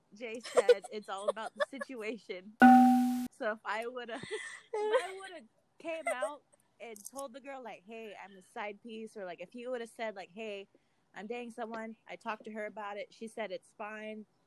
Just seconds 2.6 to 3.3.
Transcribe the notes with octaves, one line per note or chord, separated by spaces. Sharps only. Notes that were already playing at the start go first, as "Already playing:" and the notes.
B3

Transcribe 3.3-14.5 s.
So if I would have, if I would have came out and told the girl like, "Hey, I'm a side piece," or like if he would have said like, "Hey, I'm dating someone," I talked to her about it. She said it's fine